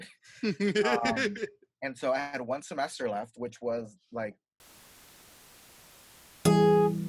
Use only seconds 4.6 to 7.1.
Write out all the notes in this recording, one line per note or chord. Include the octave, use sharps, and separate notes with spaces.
E3 G3 G#4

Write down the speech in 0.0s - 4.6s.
Um, and so I had one semester left, which was like